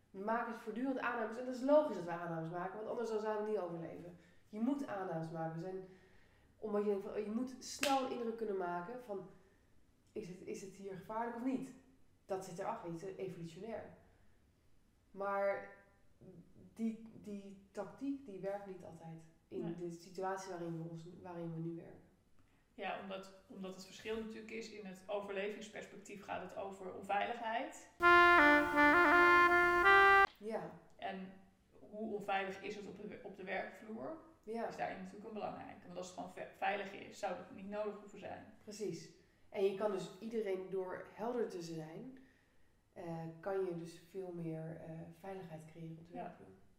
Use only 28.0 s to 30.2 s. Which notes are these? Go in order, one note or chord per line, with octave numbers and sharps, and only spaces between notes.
F4
D4
D4
F4
D4
F4
F4
G4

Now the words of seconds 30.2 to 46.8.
Ja. En hoe onveilig is het op de, op de werkvloer? Ja. Is daarin natuurlijk een belangrijke. Want als het gewoon veilig is, zou dat niet nodig hoeven zijn. Precies. En je kan dus iedereen door helder te zijn, uh, kan je dus veel meer uh, veiligheid creëren op de werkvloer.